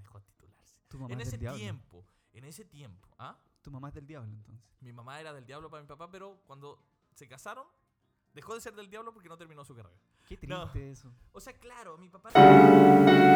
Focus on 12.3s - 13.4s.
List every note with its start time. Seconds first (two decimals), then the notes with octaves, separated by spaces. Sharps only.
12.35 D2 C#3 G3 F#4 F#5
13.07 F#4 F#5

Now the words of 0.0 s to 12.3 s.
dejó titularse. Tu mamá En es ese del diablo. tiempo, en ese tiempo, ¿ah? Tu mamá es del diablo, entonces. Mi mamá era del diablo para mi papá, pero cuando se casaron, dejó de ser del diablo porque no terminó su carrera. Qué No. triste eso. O sea, claro, a mi papá